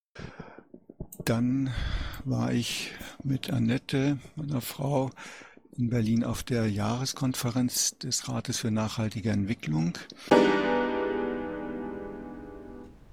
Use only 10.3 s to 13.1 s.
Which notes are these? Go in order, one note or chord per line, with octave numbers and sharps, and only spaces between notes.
E3 G3 G#3 B3 D4 D#4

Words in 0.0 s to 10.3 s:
Dann war ich mit Annette, meiner Frau, in Berlin auf der Jahreskonferenz des Rates für nachhaltige Entwicklung.